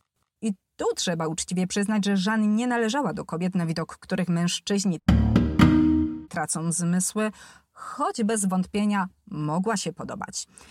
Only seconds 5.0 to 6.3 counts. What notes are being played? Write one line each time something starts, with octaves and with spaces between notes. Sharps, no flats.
D1
D#2
E2 D#4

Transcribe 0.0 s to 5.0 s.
I tu trzeba uczciwie przyznać, że Jeanne nie należała do kobiet, na widok których mężczyźni